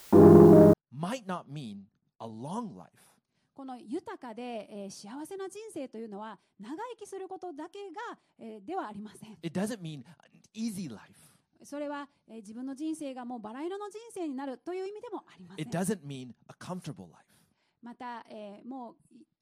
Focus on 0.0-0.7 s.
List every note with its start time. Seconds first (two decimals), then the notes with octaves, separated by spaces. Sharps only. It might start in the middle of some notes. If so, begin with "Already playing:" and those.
0.13 G2 E3 G#3 F4
0.52 D#4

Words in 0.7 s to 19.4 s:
might not mean a long life. この豊かで、えー幸せな人生というのは長生きすることだけが、えーではありません。It doesn't mean an easy life. それは、えー自分の人生がもうバラ色の人生になるという意味でもありませ It ん doesn't mean a comfortable life. また、えーもうい